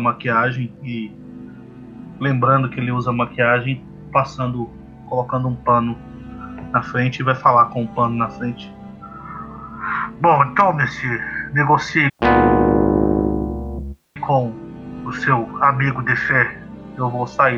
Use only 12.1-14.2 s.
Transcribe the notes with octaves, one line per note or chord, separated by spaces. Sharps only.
G#1 C#2 A#2 B3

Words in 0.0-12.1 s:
maquiagem e lembrando que ele usa maquiagem, passando, colocando um pano na frente e vai falar com o pano na frente. Bom, então, Messi, negocie